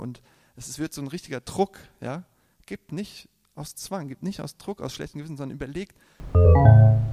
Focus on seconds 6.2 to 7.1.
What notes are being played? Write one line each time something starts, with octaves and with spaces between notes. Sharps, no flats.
F2
E2
C#3
A2